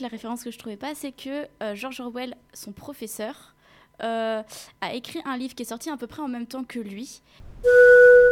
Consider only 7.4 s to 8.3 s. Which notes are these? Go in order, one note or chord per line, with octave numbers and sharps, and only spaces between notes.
B4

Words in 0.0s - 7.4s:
la référence que je trouvais pas, c'est que euh, George Orwell, son professeur, euh, a écrit un livre qui est sorti à peu près en même temps que lui,